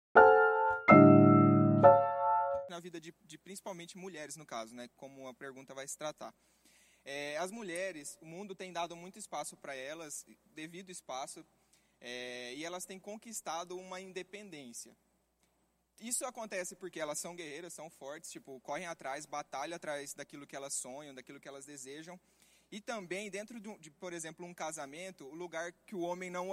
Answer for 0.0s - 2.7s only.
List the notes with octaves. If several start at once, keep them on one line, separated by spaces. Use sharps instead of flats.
A4 C5 F#5 G#5 A5 F6
A2 D3 G3 D#5 E6 C7
C#5 F5 A5 E6